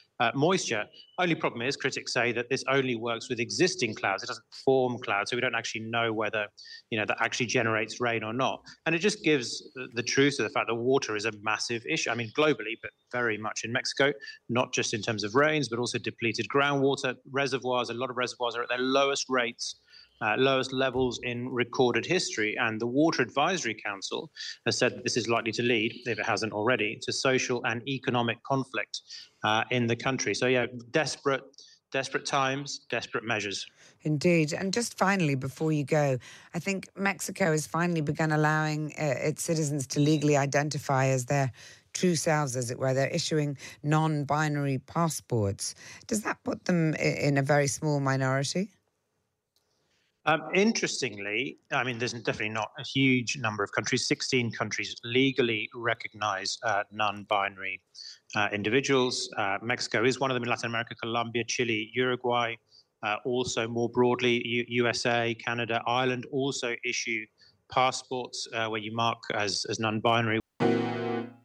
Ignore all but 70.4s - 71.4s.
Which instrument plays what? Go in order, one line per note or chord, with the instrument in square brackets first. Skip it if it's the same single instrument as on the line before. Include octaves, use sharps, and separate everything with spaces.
[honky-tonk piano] A#2 E3 A#3 C4 F#4